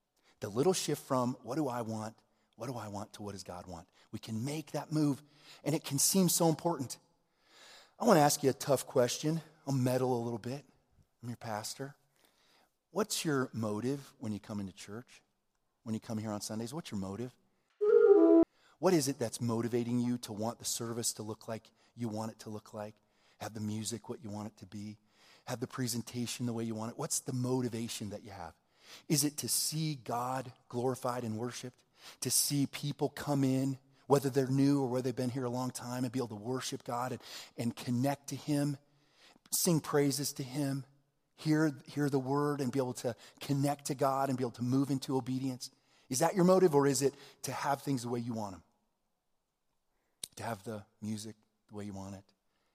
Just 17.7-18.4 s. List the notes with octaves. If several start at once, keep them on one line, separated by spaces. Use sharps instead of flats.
G#4
A#4
G#4
G4
E4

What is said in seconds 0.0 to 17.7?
The little shift from what do I want, what do I want, to what does God want. We can make that move, and it can seem so important. I want to ask you a tough question. I'll meddle a little bit. I'm your pastor. What's your motive when you come into church? When you come here on Sundays, what's your motive?